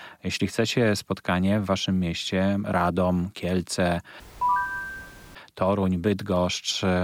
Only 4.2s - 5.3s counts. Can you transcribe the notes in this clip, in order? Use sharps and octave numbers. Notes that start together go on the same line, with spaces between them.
B5
D6
G6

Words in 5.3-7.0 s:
Toruń, Bydgoszcz,